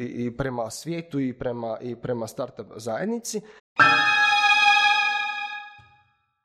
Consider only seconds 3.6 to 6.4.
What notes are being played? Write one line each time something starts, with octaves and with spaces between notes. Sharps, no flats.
G#5 D#6 E6 G6 A6